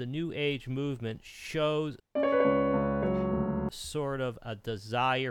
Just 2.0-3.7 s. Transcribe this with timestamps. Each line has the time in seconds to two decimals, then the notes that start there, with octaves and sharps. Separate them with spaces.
2.15 C#4 D5
2.23 C#5
2.32 B4
2.40 C#2 C#5
2.73 C#2
3.02 F#3 C#5
3.31 D2